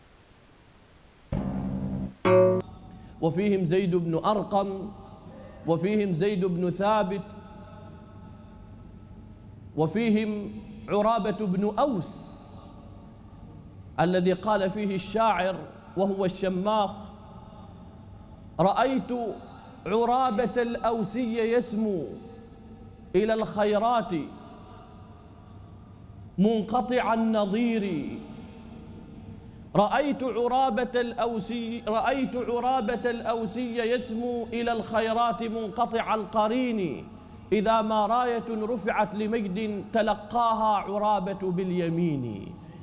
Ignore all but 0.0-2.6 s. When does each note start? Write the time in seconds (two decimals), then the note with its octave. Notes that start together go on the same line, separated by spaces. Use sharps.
1.32 F#1 C2
2.25 A2 F#3 A#3 F#4